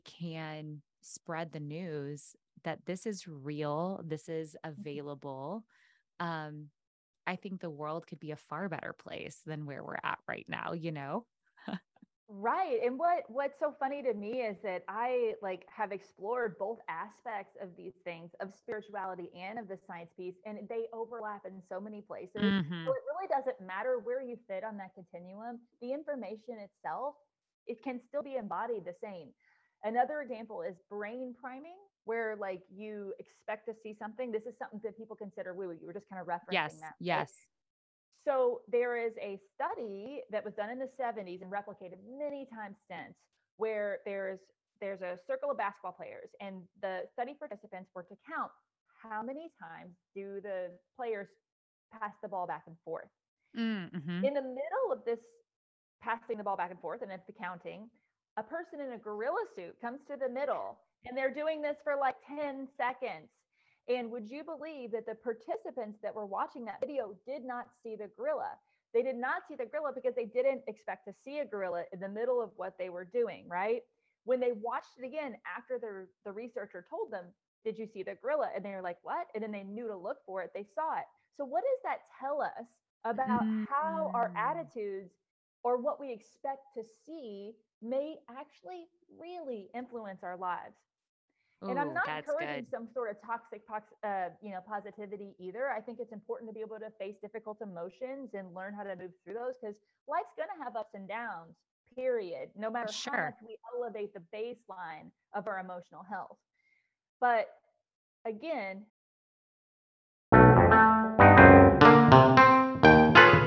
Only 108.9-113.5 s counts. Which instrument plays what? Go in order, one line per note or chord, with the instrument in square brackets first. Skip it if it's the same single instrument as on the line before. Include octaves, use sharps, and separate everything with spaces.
[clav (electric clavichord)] B1 A3
F2
A3
G2 B3 D#4
C#2 F#2 C4 B4
D3 A#3
C3
C4
D#2 G5
F4 G#4 A4 B4 C#5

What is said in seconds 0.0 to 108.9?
can spread the news that this is real, this is available, um, I think the world could be a far better place than where we're at right now, you know? Right. And what what's so funny to me is that I like have explored both aspects of these things of spirituality and of the science piece and they overlap in so many places. Mhm. So it really doesn't matter where you fit on that continuum. The information itself, it can still be embodied the same. Another example is brain priming, where like you expect to see something. This is something that people consider woo. You were just kind of referencing Yes, that. right? yes. So there is a study that was done in the 70s and replicated many times since where there's there's a circle of basketball players and the study participants were to count how many times do the players pass the ball back and forth. Mhm. In the middle of this passing the ball back and forth and it's the counting, a person in a gorilla suit comes to the middle and they're doing this for like 10 seconds. And would you believe that the participants that were watching that video did not see the gorilla? They did not see the gorilla because they didn't expect to see a gorilla in the middle of what they were doing, right? When they watched it again after the, the researcher told them, Did you see the gorilla? And they were like, What? And then they knew to look for it. They saw it. So, what does that tell us about how our Mm. attitudes or what we expect to see may actually really influence our lives? And I'm not encouraging good. some sort of toxic, uh, you know, positivity either. I think it's important to be able to face difficult emotions and learn how to move through those because life's going to have ups and downs. Period. No matter Sure. how much we elevate the baseline of our emotional health, but again,